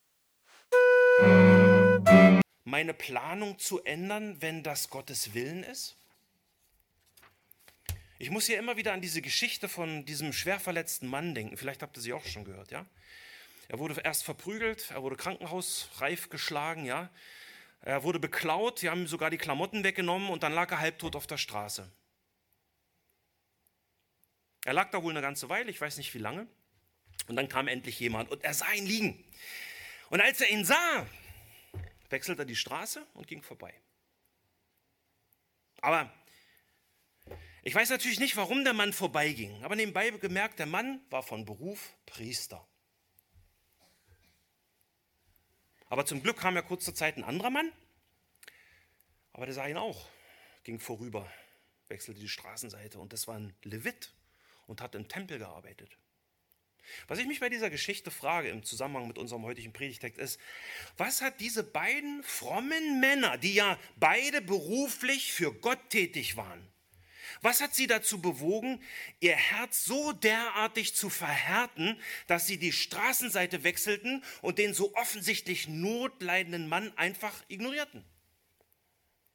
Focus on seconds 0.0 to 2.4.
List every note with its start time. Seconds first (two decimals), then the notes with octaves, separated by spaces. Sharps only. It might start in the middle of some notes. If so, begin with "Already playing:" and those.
0.72 B4
1.20 G#2 F#3
2.06 F#2 G3 E5